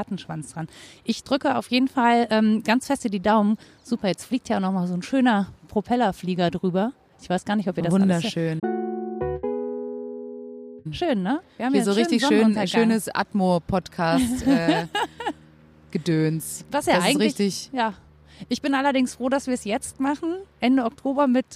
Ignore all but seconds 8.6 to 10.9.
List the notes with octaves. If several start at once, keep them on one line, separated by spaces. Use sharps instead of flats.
A3 F4 F#4 F#5
D2 F#4 B4
B3 G#4 B4